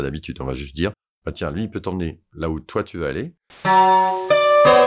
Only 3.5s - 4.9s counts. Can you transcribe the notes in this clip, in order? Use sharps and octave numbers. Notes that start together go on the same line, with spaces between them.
F#3
D5
B3 C5 C#5